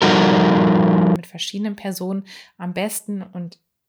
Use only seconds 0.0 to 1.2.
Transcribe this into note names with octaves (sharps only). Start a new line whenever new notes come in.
F3 G3 D#4 F#4 A4 A#4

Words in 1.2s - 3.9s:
mit verschiedenen Personen am besten und